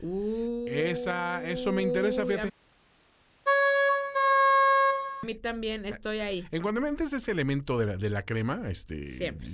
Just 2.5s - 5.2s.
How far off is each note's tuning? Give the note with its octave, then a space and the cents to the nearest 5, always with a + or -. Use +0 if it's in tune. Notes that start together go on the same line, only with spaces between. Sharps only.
C#5 +10
C#5 -30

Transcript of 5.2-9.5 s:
mí también estoy ahí. En cuanto metes ese elemento de la, de la crema, este, Siempre.